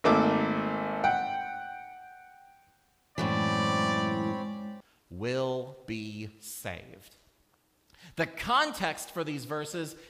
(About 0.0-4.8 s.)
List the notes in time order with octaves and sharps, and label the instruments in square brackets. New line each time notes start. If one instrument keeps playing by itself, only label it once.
[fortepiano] G#1 A3 A#3 D6 E6
F#5 G5
[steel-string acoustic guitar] F#2 A2 E3 [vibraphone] G#3 [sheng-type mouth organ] C4 C#5 B5 [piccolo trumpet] D5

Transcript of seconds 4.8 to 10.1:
will be saved. The context for these verses